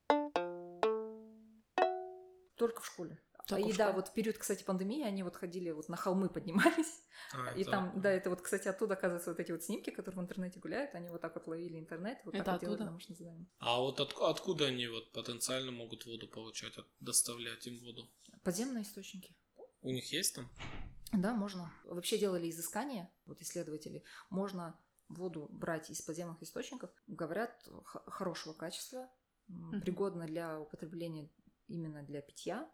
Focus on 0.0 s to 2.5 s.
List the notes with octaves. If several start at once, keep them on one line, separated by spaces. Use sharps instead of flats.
D4
F3
A3
F#4 E5